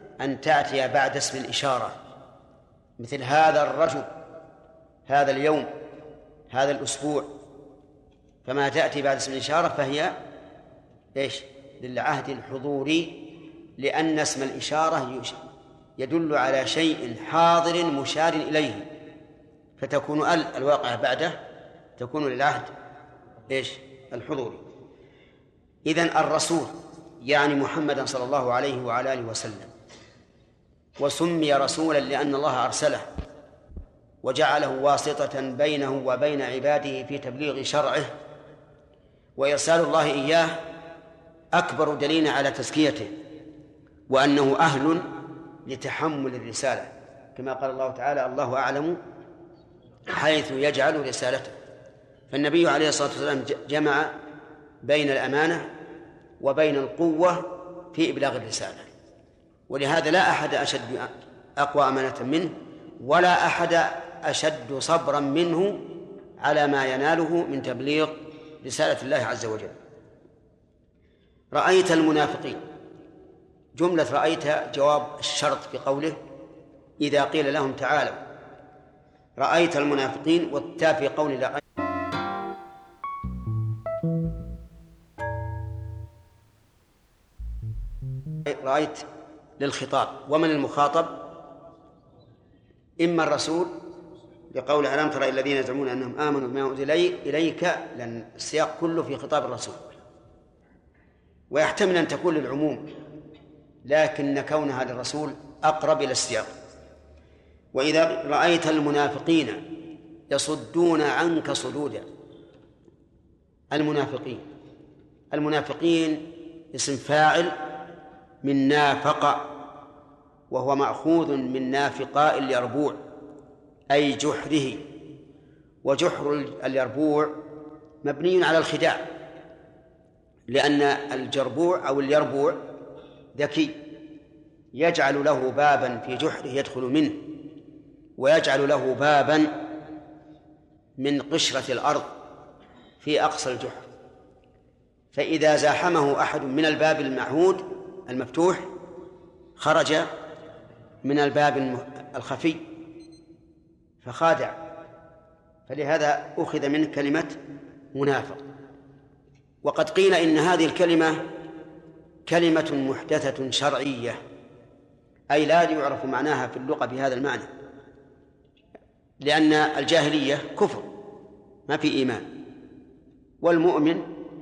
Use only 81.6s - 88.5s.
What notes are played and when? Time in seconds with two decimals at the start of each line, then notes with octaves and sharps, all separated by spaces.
81.77 F#2 C#4 D4 F4 E5
82.12 G3 A#3 F4 C5
83.04 C#6
83.24 B1
83.47 A2
83.86 E5
84.03 E3
84.25 A1
84.40 A#1
85.18 E2 A2 D5 A#5 G#6
87.39 A1
87.62 A2
87.74 F1
87.90 D#1
88.02 C3
88.26 D#3